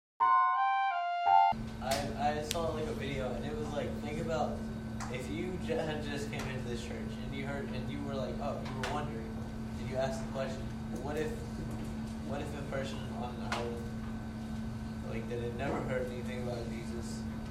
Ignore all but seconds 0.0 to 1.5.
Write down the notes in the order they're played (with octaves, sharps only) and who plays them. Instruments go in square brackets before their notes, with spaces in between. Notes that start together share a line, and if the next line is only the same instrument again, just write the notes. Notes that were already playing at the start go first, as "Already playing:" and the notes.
[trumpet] F#5 [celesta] A#5 C6
[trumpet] G5
F5
[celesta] G5 A5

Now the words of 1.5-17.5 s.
I, I saw like a video and it was like think about if you ju- had just came into this church and you heard and you were like, oh, you were wondering, and you asked the question, what if, what if a person on the island, like that had never heard anything about Jesus,